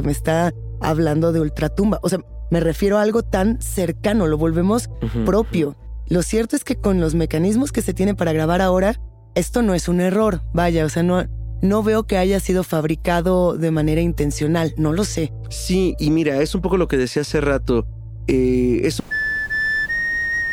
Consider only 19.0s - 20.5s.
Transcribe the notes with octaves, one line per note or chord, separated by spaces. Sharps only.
A6
A6
A#6